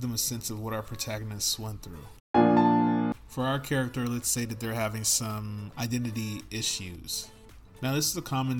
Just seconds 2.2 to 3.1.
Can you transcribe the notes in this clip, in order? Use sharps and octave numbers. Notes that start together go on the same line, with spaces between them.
A#2 F3 A#3 D4 F4 G#5
A5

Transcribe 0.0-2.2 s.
them a sense of what our protagonists went through.